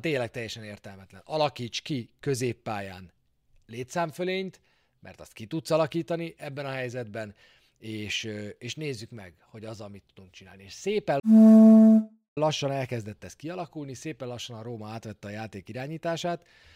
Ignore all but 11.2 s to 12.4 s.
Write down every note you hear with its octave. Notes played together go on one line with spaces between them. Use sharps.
A3